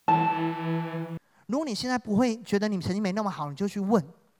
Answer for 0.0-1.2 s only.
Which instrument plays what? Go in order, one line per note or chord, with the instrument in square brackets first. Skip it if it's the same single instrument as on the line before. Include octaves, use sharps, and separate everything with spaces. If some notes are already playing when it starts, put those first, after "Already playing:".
[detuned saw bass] E3 [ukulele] A5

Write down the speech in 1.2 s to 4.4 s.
如果你现在不会觉得你成绩没那么好，你就去问。